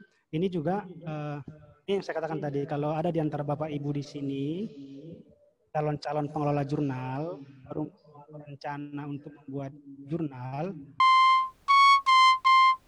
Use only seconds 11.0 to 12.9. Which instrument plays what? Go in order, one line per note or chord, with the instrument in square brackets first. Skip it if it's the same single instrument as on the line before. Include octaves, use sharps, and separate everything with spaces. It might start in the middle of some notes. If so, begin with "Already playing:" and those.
Already playing: [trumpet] C6
C#6
C6
C6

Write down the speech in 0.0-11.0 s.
ini juga uh, ini yang saya katakan tadi kalau ada di antara bapak ibu di sini calon-calon pengelola jurnal rencana untuk membuat jurnal